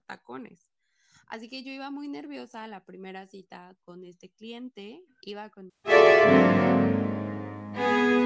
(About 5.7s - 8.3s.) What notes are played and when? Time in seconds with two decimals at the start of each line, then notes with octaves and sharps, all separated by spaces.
5.87 F4 F#4 G#4 A4 D5 E5
6.23 G#2 D3 F#3 A#3 C4
6.65 G#2
7.75 B3 G#4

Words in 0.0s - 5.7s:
tacones. Así que yo iba muy nerviosa a la primera cita con este cliente, iba con